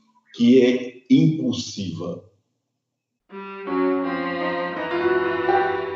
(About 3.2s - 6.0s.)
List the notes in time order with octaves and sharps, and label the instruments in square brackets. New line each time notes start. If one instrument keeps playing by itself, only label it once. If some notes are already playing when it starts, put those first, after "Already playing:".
[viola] G3
[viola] F#3 [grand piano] C#4
[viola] F3 [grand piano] C4
[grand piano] D#4
[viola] E3 [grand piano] D#4
[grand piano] F4
F#4
F4
F#4
G4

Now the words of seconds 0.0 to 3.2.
que é impulsiva.